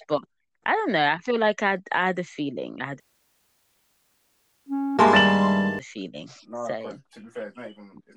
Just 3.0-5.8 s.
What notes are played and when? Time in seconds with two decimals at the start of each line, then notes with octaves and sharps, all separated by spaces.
4.69 C#4
4.99 G2 G#3 A#3 G4 E5 A5 C6
5.13 D#3 G3 A6 E7 F#7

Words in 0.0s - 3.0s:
but I don't know. I feel like I had, I had a feeling. I had